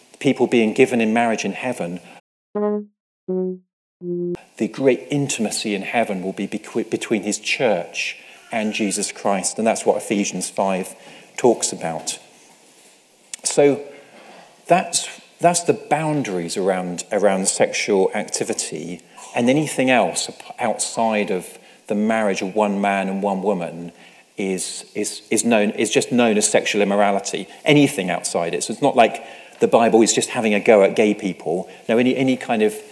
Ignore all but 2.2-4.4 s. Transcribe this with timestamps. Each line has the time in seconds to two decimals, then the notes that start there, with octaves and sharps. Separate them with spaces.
2.55 G#3
3.28 F#3
4.02 F3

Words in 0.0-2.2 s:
people being given in marriage in heaven.